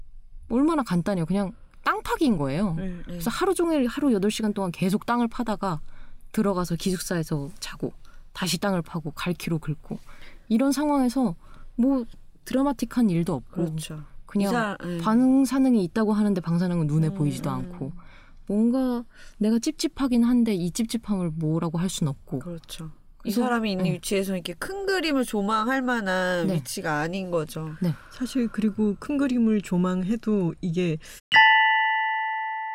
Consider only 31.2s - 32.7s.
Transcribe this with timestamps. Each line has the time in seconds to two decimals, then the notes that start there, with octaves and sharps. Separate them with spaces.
31.32 A5 A6 B6 F7 F#7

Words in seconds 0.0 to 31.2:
얼마나 간단해요. 그냥 땅 파기인 거예요. 네, 네. 그래서 하루 종일 하루 8시간 동안 계속 땅을 파다가 들어가서 기숙사에서 자고 다시 땅을 파고 갈퀴로 긁고 이런 상황에서 뭐 드라마틱한 일도 없고 그렇죠. 그냥 이사- 네. 방사능이 있다고 하는데 방사능은 눈에 음, 보이지도 음. 않고 뭔가 내가 찝찝하긴 한데 이 찝찝함을 뭐라고 할 순 없고 그렇죠. 이 사람이 있는 네. 위치에서 이렇게 큰 그림을 조망할 만한 네. 위치가 아닌 거죠. 사실 그리고 큰 그림을 조망해도 이게